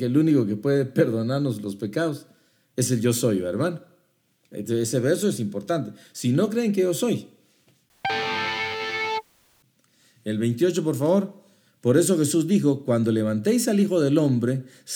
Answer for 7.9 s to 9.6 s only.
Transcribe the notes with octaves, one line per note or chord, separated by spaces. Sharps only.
A4 G5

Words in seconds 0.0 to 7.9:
el único que puede perdonarnos los pecados es el yo soy, hermano. Ese verso es importante. Si no creen que yo soy.